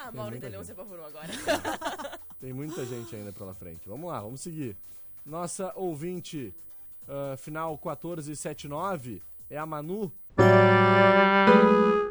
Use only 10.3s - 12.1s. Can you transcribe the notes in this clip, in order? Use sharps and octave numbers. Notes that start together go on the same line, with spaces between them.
A2 F#3 G3 G4 D5 E5
F#3 G#3 A3 G#4 B4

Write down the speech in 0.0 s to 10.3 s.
Ah, Tem Mauro muita Deleu gente. se apavorou agora. Tem muita gente ainda pela frente. Vamos lá, vamos seguir. Nossa ouvinte ah, final 1479 é a Manu.